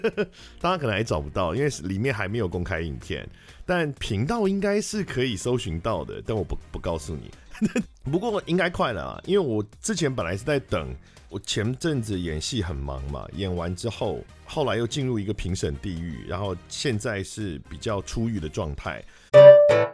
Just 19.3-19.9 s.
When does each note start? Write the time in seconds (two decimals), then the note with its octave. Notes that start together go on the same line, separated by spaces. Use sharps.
19.34 C#3 G3 D5
19.69 A2 E3 A3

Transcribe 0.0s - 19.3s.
大家可能还找不到，因为里面还没有公开影片，但频道应该是可以搜寻到的，但我不不告诉你。不过应该快了啊，因为我之前本来是在等，我前阵子演戏很忙嘛，演完之后，后来又进入一个评审地狱，然后现在是比较出狱的状态，